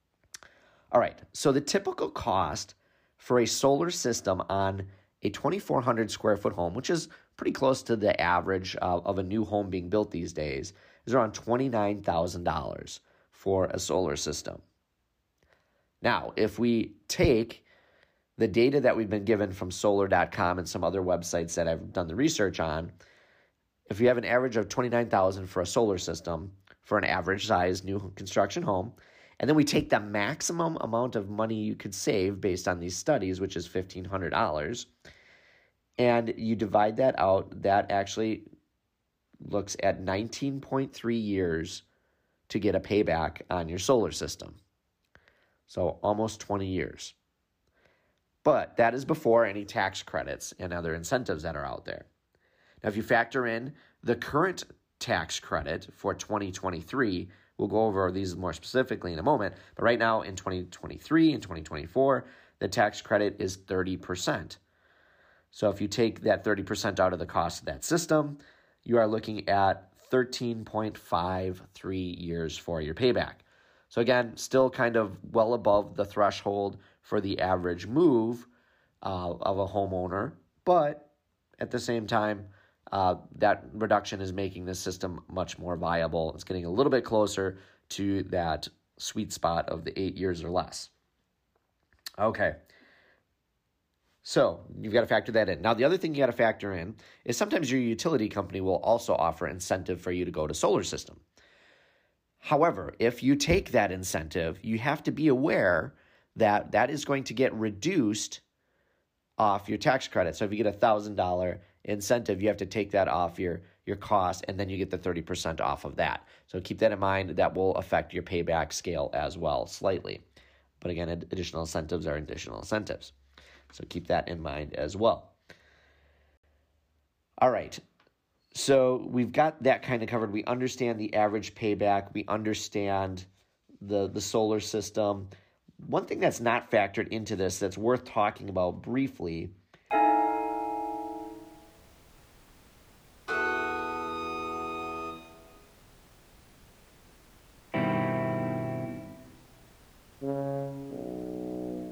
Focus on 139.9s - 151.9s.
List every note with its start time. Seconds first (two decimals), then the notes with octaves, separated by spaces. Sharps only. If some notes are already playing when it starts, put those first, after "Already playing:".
139.91 D#4 E4 A4 E5 F5 G#5
143.28 E2 F#4 A4 E5 D#6
147.74 G2 B2 D#3 G3 C4 E4
150.22 C#3
150.90 B1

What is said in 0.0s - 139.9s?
All right, so the typical cost for a solar system on a 2,400 square foot home, which is pretty close to the average uh, of a new home being built these days, is around $29,000 for a solar system. Now, if we take the data that we've been given from solar.com and some other websites that I've done the research on, if you have an average of 29,000 for a solar system for an average size new construction home, and then we take the maximum amount of money you could save based on these studies, which is $1,500, and you divide that out, that actually looks at 19.3 years to get a payback on your solar system. So almost 20 years. But that is before any tax credits and other incentives that are out there. Now, if you factor in the current tax credit for 2023, We'll go over these more specifically in a moment. But right now, in 2023 and 2024, the tax credit is 30%. So if you take that 30% out of the cost of that system, you are looking at 13.53 years for your payback. So again, still kind of well above the threshold for the average move uh, of a homeowner, but at the same time, uh, that reduction is making this system much more viable. It's getting a little bit closer to that sweet spot of the eight years or less. Okay. So you've got to factor that in. Now, the other thing you got to factor in is sometimes your utility company will also offer incentive for you to go to solar system. However, if you take that incentive, you have to be aware that that is going to get reduced off your tax credit. So if you get a thousand dollar incentive, you have to take that off your your cost, and then you get the thirty percent off of that. So keep that in mind. That will affect your payback scale as well slightly. But again, additional incentives are additional incentives. So keep that in mind as well. All right. So we've got that kind of covered. We understand the average payback. We understand the the solar system. One thing that's not factored into this that's worth talking about briefly